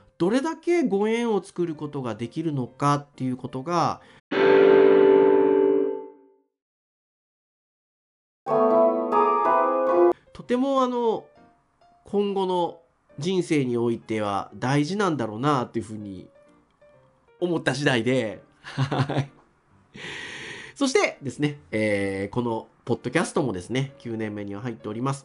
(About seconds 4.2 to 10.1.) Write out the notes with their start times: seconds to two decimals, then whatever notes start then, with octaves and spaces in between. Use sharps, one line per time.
4.32 C#4 D4 G4 A4 B4
8.46 A3 B3 C#5 G5
8.70 E4
9.12 G#4 A#5 D6 D#6
9.45 C4 E4 B4 C5
9.87 F4 B4 C#6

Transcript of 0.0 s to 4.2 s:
どれだけご縁を作ることができるのかっていうことが